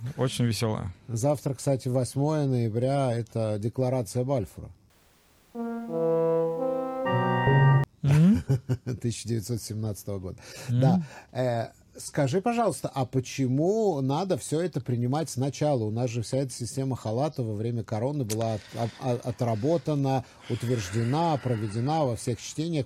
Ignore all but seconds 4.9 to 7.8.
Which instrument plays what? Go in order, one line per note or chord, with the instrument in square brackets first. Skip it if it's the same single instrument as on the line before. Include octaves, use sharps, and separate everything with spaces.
[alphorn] A#3
E3
C4
[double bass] B2 [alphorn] F#3 [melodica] G4 A#5
[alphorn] A#2 [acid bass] C#3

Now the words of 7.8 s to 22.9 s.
Mm-hmm. 1917 года. Да. Скажи, пожалуйста, а почему надо все это принимать сначала? У нас же вся эта система халата во время короны была от, от, отработана, утверждена, проведена во всех чтениях.